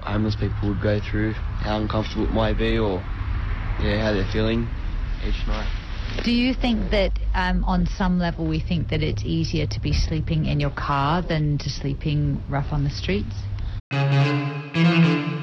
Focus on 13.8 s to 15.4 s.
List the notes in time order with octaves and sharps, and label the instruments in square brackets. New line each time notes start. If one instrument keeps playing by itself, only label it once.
[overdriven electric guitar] C#3
C#3
D3
E3
F3
E3
D3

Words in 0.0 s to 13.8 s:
homeless people would go through, how uncomfortable it might be, or yeah, how they're feeling each night. Do you think that um, on some level we think that it's easier to be sleeping in your car than to sleeping rough on the streets?